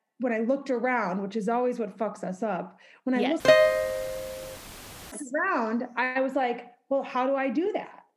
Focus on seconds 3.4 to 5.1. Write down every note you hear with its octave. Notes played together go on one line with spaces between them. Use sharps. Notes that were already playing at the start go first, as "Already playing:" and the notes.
C5 D#5